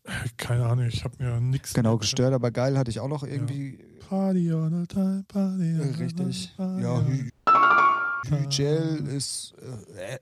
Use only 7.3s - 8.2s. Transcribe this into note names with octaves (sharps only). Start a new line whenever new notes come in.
E6
C#6
F6
D6
C#6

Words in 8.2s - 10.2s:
time. Hygel ist äh,